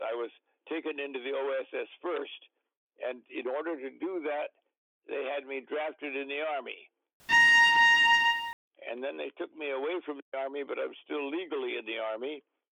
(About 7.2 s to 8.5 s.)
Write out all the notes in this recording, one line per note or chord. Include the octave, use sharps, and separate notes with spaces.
A#5
A#5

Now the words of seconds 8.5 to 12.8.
And then they took me away from the army, but I'm still legally in the army.